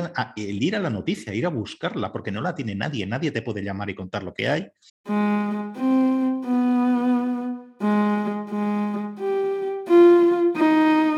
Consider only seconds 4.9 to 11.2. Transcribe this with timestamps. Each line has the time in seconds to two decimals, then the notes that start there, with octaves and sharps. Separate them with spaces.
5.08 G#3
5.77 C4
6.46 B3
7.82 G#3
8.50 G#3
9.19 G4
9.88 F4
10.57 D#4